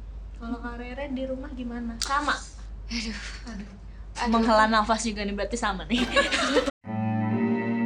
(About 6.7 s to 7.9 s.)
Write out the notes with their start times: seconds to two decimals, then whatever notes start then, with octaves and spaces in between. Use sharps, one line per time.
6.84 A2 G3
7.08 D4
7.31 A#2 G4
7.54 A#3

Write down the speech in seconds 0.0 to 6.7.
kalau Kak Rere di rumah gimana? Sama. Aduh. Menghela nafas juga nih berarti sama nih.